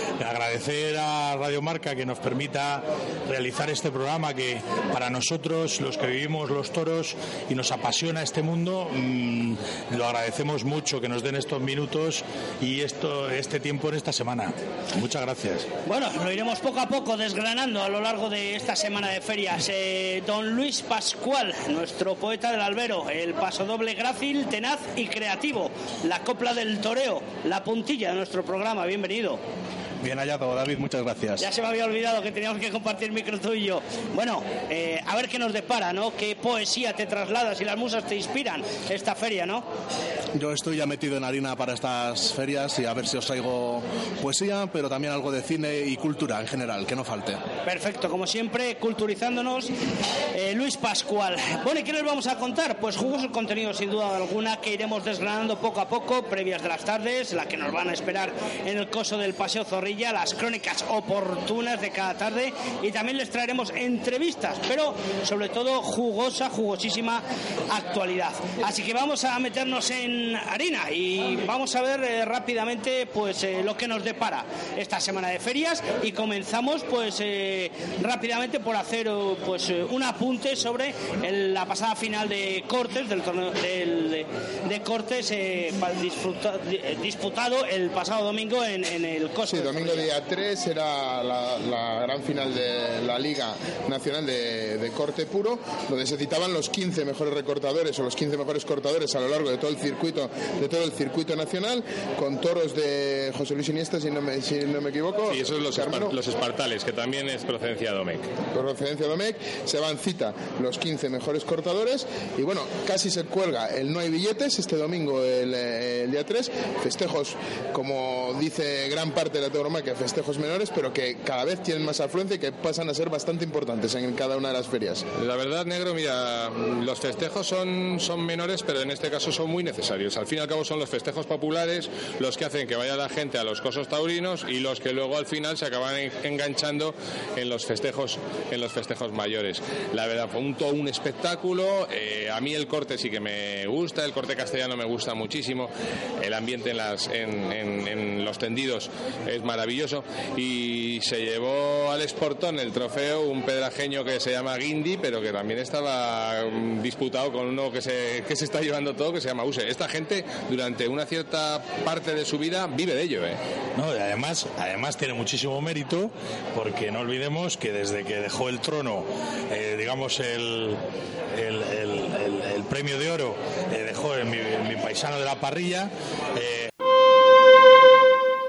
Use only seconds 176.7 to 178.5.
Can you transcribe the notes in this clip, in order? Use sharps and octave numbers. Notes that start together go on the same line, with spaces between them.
C5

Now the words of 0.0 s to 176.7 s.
agradecer a Radio Marca que nos permita realizar este programa que para nosotros, los que vivimos los toros y nos apasiona este mundo, mmm, lo agradecemos mucho que nos den estos minutos y esto, este tiempo en esta semana. Muchas gracias. Bueno, lo iremos poco a poco desgranando a lo largo de esta semana de ferias. Eh, don Luis Pascual, nuestro poeta del albero, el pasodoble grácil, y creativo, la copla del toreo, la puntilla de nuestro programa. Bienvenido. Bien hallado, David, muchas gracias. Ya se me había olvidado que teníamos que compartir micro tú y yo. Bueno, eh, a ver qué nos depara, ¿no? Qué poesía te trasladas y las musas te inspiran esta feria, ¿no? Yo estoy ya metido en harina para estas ferias y a ver si os traigo poesía, pero también algo de cine y cultura en general, que no falte. Perfecto, como siempre, culturizándonos. Eh, Luis Pascual. Bueno, ¿y qué les vamos a contar? Pues jugosos contenidos, sin duda alguna, que iremos desgranando poco a poco, previas de las tardes, la que nos van a esperar en el coso del Paseo Zorrilla las crónicas oportunas de cada tarde y también les traeremos entrevistas, pero sobre todo jugosa, jugosísima actualidad. Así que vamos a meternos en harina y vamos a ver eh, rápidamente pues eh, lo que nos depara esta semana de ferias y comenzamos pues eh, rápidamente por hacer pues un apunte sobre el, la pasada final de Cortes del torneo del, de, Cortes disfruta, disputado el pasado domingo en, en el costo sí, domingo día 3 era la, la, gran final de la Liga Nacional de, de, Corte Puro, donde se citaban los 15 mejores recortadores o los 15 mejores cortadores a lo largo de todo el circuito, de todo el circuito nacional, con toros de José Luis Iniesta, si no me, si no me equivoco. Sí, esos los, espart los espartales, que también es procedencia Domecq. Procedencia Domecq, se van cita los 15 mejores cortadores y bueno, casi se cuelga el no hay billetes este domingo, el, el día 3, festejos, como dice gran parte de la tauromaquia, festejos menores, pero que cada vez tienen más afluencia y que pasan a ser bastante importantes en cada una de las ferias. La verdad, negro, mira, los festejos son, son menores, pero en este caso son muy necesarios. Al fin y al cabo son los festejos populares los que hacen que vaya la gente a los cosos taurinos y los que luego al final se acaban enganchando en los festejos, en los festejos mayores. La verdad, fue un, todo un espectáculo. Eh, a mí el corte sí que me gusta, el corte castellano me gusta muchísimo. El ambiente en, las, en, en, en los tendidos es maravilloso. Y se llevó al Sportón el trofeo un pedrajeño que se llama Guindy, pero que también estaba mm, disputado con uno que se, que se está llevando todo, que se llama Use. Esta gente, durante una cierta parte de su vida, vive de ello. ¿eh? Además, además tiene muchísimo mérito, porque no olvidemos que desde que dejó el trono, eh, digamos, el, el, premio de oro, eh, dejó en mi, paisano de la parrilla,